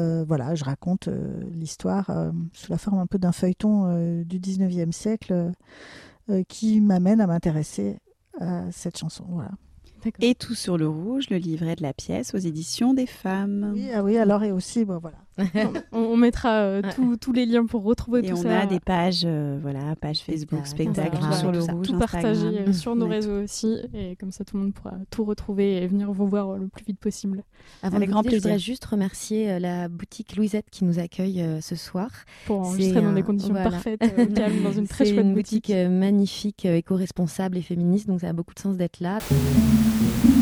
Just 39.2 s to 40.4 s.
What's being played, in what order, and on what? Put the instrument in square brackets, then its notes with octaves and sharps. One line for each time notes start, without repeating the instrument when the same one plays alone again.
[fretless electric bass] E2 C#3
D#2 A3
B1 A#2
E2 A#3 C4 C#4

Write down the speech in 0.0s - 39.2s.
voilà, je raconte l'histoire sous la forme un peu d'un feuilleton du 19e siècle qui m'amène à m'intéresser à cette chanson. Voilà. Et tout sur le rouge, le livret de la pièce aux éditions des femmes. Oui, ah oui, alors et aussi, bon, voilà. On, on mettra euh, tous- tous les liens pour retrouver Et tout on ça. a des pages, euh, voilà, page Facebook, spectacle, Instagram, tout sur le tout rouge, Instagram. euh, sur nos On a réseaux aussi et comme ça tout le monde pourra tout retrouver et venir vous voir le plus vite possible. Avant Avec de grand quitter, je voudrais plaisir. juste remercier euh, la boutique Louisette qui nous accueille euh, ce soir. pour enregistrer dans un- des conditions voilà. parfaites, euh, calme, dans une très C'est chouette une boutique. boutique magnifique, euh, éco-responsable et féministe, donc ça a beaucoup de sens d'être là.